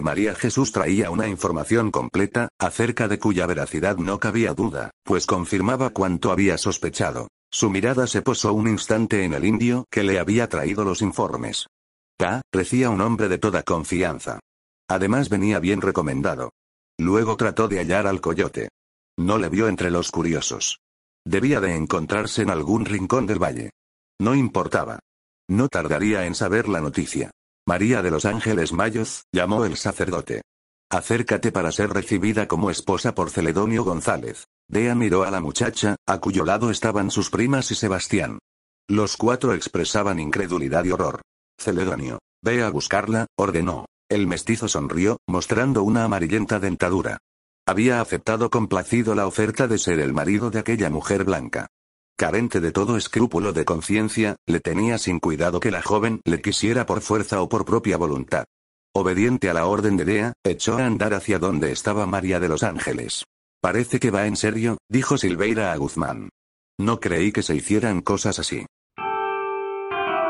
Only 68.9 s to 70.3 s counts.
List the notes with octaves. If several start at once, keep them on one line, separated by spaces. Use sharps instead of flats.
G4 A4
F4 G4
E4 F#4